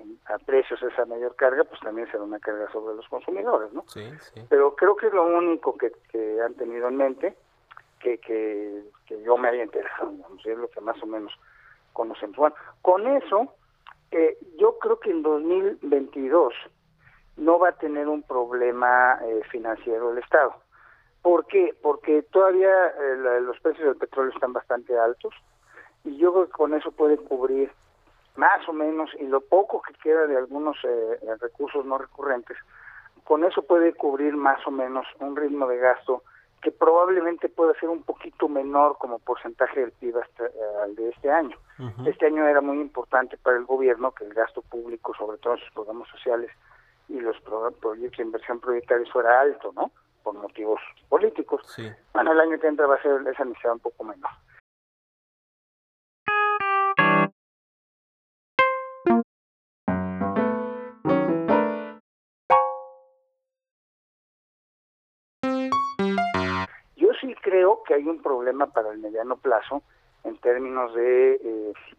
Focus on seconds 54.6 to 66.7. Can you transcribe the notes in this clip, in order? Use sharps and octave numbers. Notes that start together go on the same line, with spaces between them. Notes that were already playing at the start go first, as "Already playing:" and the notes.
G#4
G4
E3 G3 D4 C#5
C5
A#3 F4
F#2
G2
A3 B3
D#3 F#3 C#4
E3
A3 D4 A#4 B4
C5 F#5 G#5 A#5 C#6
C4
C#6
G3
F5
F#2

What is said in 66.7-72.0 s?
Yo sí creo que hay un problema para el mediano plazo en términos de eh,